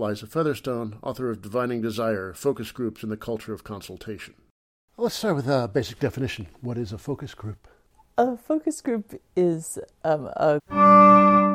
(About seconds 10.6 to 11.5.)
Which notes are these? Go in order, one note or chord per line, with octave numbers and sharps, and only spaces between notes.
G3 D4